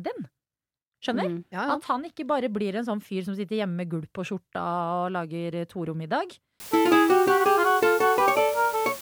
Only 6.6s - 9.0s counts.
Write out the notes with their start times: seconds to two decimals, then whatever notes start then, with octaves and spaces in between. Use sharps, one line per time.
6.73 E4 A4
6.85 F4
6.91 E4 G#4
7.09 F#4 G4
7.27 F#4 G4
7.39 F#4
7.45 G4 G#4
7.57 F4
7.64 F#4
7.82 F4 A4
8.00 F#4 A4
8.18 G4 B4
8.28 C#5
8.36 A4 D5
8.55 A#4
8.73 A4
8.86 C#5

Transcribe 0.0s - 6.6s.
din. Skjønner? Mm. Ja, ja. At han ikke bare blir en sånn fyr som sitter hjemme med gulp på skjorta og lager Toro-middag.